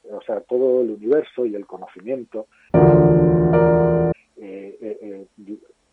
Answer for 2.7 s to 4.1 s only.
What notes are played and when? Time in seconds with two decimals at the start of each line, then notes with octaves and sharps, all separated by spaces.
2.74 E1 D2 D3 F3 A#4 D5
3.53 A#4 D5